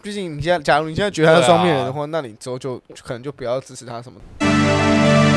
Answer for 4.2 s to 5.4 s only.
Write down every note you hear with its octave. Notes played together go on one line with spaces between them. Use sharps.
G2 D3 A3 D4 E5
D5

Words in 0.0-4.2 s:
毕竟你现在，假如你现在觉得他是双面人的话，那你之后就可能就不要支持他什么。